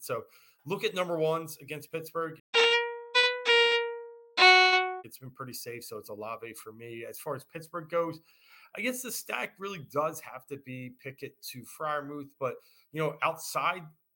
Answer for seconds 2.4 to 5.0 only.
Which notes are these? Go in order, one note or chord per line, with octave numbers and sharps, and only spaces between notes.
A#4
B4
A#4
F#4